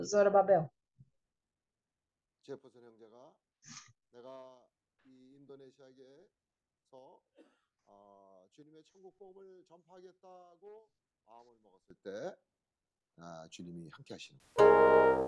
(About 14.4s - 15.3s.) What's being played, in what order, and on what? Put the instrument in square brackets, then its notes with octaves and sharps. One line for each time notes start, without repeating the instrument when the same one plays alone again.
[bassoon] C2 [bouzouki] G#3 G#5 [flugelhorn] A#4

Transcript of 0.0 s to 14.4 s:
Zorobabel. 제퍼슨 형제가 내가 이 인도네시아에서 어, 주님의 천국 복음을 전파하겠다고 마음을 먹었을 때 아, 주님이 함께 하시는